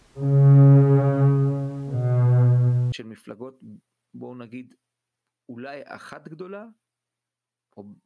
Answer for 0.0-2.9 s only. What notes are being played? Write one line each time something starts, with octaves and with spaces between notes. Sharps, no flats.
C#3
B2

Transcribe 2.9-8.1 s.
של מפלגות, בואו נגיד, אולי אחת גדולה, או